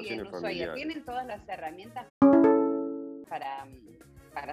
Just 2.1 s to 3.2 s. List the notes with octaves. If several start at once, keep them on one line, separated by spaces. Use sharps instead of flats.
C#4
E4
A4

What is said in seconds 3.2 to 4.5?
para, para